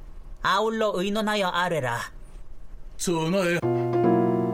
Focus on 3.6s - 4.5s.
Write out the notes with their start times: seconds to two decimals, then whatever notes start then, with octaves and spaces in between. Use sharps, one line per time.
3.62 B2 F4
3.93 F4
4.03 F#3 A#3 E4